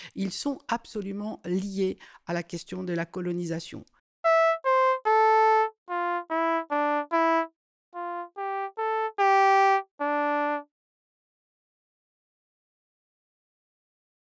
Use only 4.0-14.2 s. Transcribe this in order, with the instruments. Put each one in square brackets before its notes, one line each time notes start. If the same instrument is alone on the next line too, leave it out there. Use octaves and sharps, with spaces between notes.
[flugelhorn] E5
C5
A4
F4
E4
D4
E4
F4
G4
A4
G4
D4